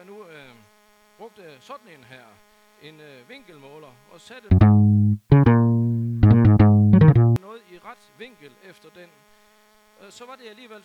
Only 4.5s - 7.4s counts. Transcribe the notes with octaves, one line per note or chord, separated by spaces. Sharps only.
F#2
G#2
C#3
A#2
G#2
A#2
G#2
G#2
F#3
D#3
C#3
A#2